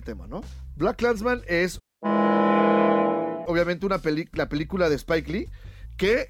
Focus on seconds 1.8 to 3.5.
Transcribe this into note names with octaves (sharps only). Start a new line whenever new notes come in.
A#1 A#2 E3 G#3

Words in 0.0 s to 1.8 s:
el tema, ¿no? Black Clansman es